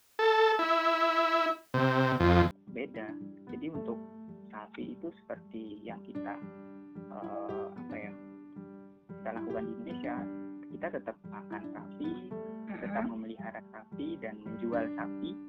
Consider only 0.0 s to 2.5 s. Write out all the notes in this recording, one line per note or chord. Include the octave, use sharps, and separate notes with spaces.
A4
E4
C3
F2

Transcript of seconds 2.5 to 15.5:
beda. Jadi untuk sapi itu seperti yang kita eh, apa ya kita lakukan di Indonesia kita tetap makan sapi tetap memelihara sapi dan menjual sapi.